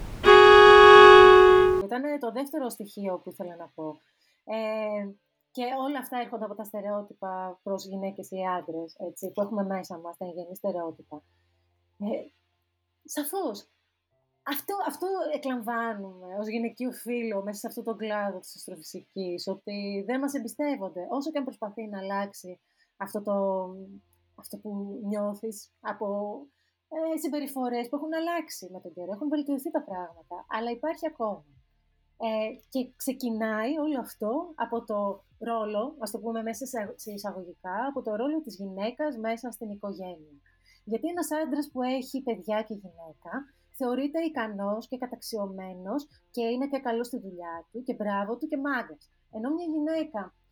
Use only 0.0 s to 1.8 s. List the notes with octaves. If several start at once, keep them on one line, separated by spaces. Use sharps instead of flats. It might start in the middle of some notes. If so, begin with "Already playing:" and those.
F#4 G#4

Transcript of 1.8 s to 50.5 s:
Ήταν το δεύτερο στοιχείο που ήθελα να πω. Ε, και όλα αυτά έρχονται από τα στερεότυπα προς γυναίκες ή άντρες, που έχουμε μέσα μας, τα εγγενή στερεότυπα. Ε, Σαφώς. Αυτό, αυτό εκλαμβάνουμε ως γυναικείο φίλο μέσα σε αυτόν τον κλάδο της αστροφυσικής, ότι δεν μας εμπιστεύονται. Όσο και αν προσπαθεί να αλλάξει αυτό, το, αυτό που νιώθεις από ε, συμπεριφορές που έχουν αλλάξει με τον καιρό, έχουν βελτιωθεί τα πράγματα, αλλά υπάρχει ακόμα. Ε, και ξεκινάει όλο αυτό από το ρόλο, ας το πούμε μέσα σε εισαγωγικά, από το ρόλο της γυναίκας μέσα στην οικογένεια. Γιατί ένας άντρας που έχει παιδιά και γυναίκα θεωρείται ικανός και καταξιωμένος και είναι και καλός στη δουλειά του και μπράβο του και μάγκας. Ενώ μια γυναίκα